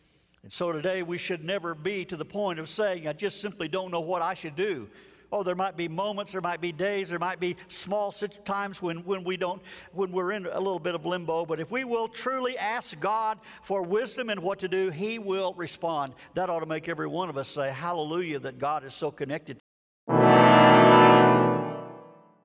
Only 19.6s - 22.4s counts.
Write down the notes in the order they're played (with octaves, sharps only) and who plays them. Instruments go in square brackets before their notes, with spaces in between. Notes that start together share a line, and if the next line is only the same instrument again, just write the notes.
[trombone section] B2 D#3 E3 F#3 A3 D4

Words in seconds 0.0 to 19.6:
And so today we should never be to the point of saying, I just simply don't know what I should do. Oh, there might be moments, there might be days, there might be small times when, when we don't, when we're in a little bit of limbo. But if we will truly ask God for wisdom and what to do, He will respond. That ought to make every one of us say, Hallelujah, that God is so connected